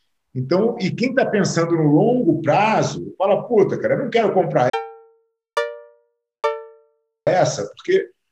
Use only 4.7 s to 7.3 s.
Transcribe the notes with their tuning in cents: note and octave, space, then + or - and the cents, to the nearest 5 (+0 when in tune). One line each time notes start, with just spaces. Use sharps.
A#4 -45 G5 +20
A#4 +25 D5 +0
A4 +40 D5 +0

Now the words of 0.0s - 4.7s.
Então, e quem está pensando no longo prazo, fala, puta, cara, eu não quero comprar